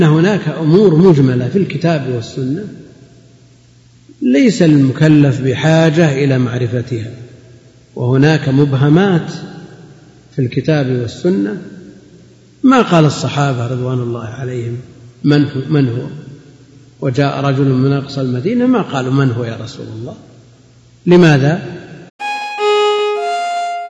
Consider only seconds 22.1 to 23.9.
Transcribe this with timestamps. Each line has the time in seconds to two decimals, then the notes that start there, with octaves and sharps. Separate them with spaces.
22.21 G#5
22.60 G#4
23.19 F5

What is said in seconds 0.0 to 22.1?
هناك أمور مجملة في الكتاب والسنة ليس المكلف بحاجة إلى معرفتها وهناك مبهمات في الكتاب والسنة. ما قال الصحابة رضوان الله عليهم؟ من هو, من هو؟ وجاء رجل من أقصى المدينة ما قالوا من هو يا رسول الله؟ لماذا؟